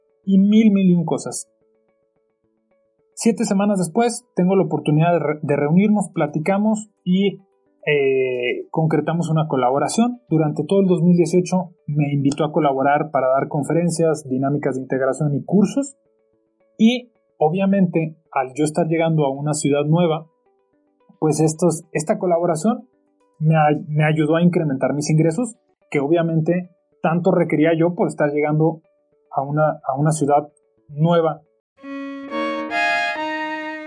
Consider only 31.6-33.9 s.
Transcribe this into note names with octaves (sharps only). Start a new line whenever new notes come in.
C#4
A#3 D#4 C#5
D#5 F5 G#5
D#4 A#5